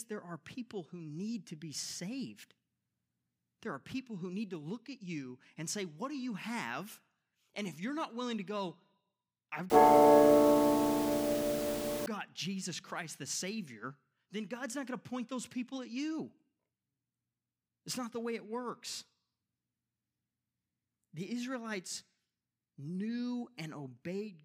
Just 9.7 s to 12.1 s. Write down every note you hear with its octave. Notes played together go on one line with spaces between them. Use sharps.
A#2 D3 A3 G#4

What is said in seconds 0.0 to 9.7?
there are people who need to be saved. There are people who need to look at you and say, What do you have? And if you're not willing to go, I've